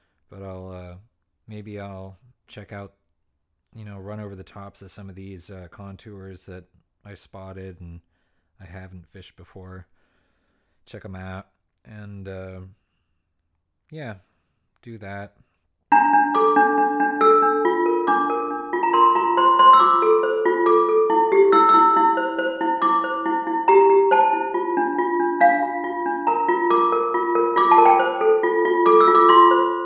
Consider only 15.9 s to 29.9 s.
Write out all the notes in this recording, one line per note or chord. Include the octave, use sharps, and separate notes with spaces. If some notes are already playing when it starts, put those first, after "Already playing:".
D4 A#5
D4
A4 D6
D4
D4
D4
A4 E6
D4
F4
A#4
D4 D6
A#4
D4
F4
A#5
A#4 C6
F4 A#5
C5 C6
C5 C6
E6
F4 D6
A4
C5
F4
A4 D6
A4
E4
G4
E4 E6
E4 E6
E4
C5
C5
E4
E4 D6
C5
E4
E4
G4 A#5
G4
C5 A5
E4
F4
D4
F4
D4
D4 F5
F4
F4
D4
A#4 A#5
F4
A#4 D6
A#4
F4
A#4
F4 D6
A5
A#4
G5
C5
A4
F4
F4
A4 D6
E6
F4
D6
F4 C6
C5